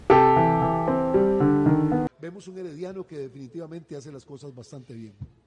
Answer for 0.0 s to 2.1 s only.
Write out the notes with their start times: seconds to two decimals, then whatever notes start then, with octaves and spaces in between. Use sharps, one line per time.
0.10 C3 G4 A4
0.36 E3
0.62 E3
0.88 C4
1.14 G3
1.40 D3
1.66 D#3
1.92 B3